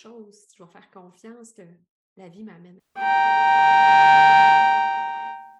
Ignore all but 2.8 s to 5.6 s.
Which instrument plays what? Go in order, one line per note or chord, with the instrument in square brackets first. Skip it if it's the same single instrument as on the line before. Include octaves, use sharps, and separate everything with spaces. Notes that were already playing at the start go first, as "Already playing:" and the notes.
[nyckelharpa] G5 A#5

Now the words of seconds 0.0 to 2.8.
chose. Je vais faire confiance que la vie m'amène